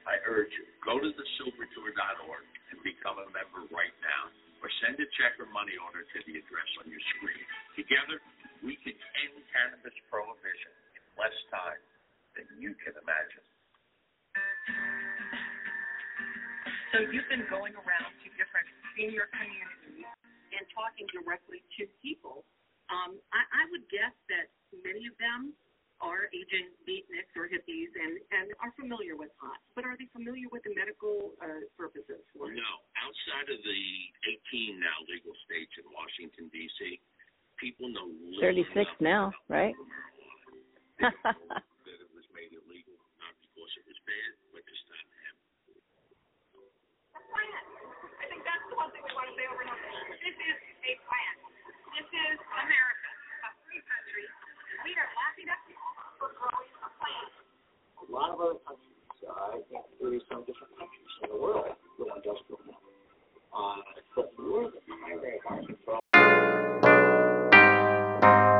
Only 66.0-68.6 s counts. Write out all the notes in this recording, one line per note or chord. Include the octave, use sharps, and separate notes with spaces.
B1 B2 G#3 D4 F4
B1 B2 G#3 D4
G#2 G3 C4 D#4 G4
G#2 G3 C4 D#4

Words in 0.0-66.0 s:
money order to the address on your screen. Together, now,